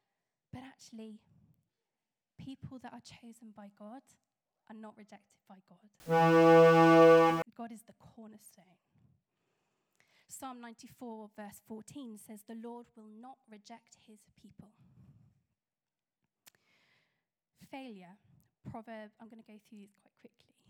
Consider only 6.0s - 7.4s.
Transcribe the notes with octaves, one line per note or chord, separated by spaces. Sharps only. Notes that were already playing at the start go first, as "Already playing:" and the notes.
E3